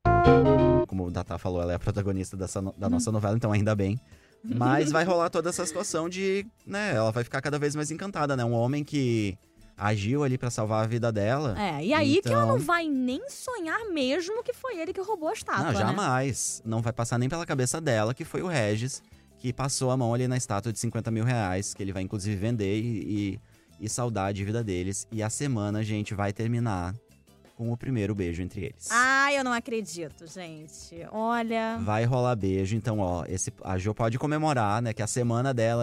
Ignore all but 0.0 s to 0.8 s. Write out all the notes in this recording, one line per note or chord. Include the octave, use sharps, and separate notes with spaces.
A1 F4
E1 C#3 C4 A#4
D#4 G#4
F4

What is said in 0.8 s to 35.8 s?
Como o Data falou, ela é a protagonista dessa da nossa novela, então ainda bem. Mas vai rolar toda essa situação de, né, ela vai ficar cada vez mais encantada, né? Um homem que agiu ali pra salvar a vida dela. É, e aí que ela Então- não vai nem sonhar mesmo que foi ele que roubou a estátua, Não, né? jamais. Não vai passar nem pela cabeça dela, que foi o Regis, que passou a mão ali na estátua de 50 mil reais, que ele vai inclusive vender e, e, e saudar a dívida deles. E a semana, gente, vai terminar com o primeiro beijo entre eles. Ai, eu não acredito, gente. Olha. Vai rolar beijo, então, ó, esse, a Jo pode comemorar, né, que a semana dela